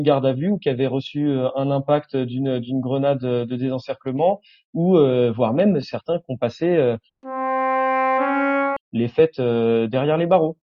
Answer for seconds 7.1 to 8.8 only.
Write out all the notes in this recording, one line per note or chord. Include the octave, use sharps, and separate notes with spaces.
C4
C#4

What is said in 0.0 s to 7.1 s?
garde à vue ou qui avait reçu euh, un impact d'une grenade de désencerclement ou euh, voire même certains qui ont passé